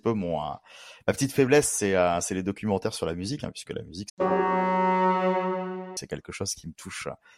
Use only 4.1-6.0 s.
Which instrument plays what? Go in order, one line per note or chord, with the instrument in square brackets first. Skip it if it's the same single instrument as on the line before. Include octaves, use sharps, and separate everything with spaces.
[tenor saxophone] F#3 [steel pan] F#4 G4 C#5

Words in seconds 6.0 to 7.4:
c'est quelque chose qui me touche